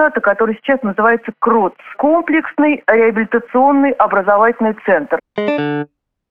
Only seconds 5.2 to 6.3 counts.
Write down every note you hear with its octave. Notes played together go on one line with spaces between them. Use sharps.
G#3
D4
D3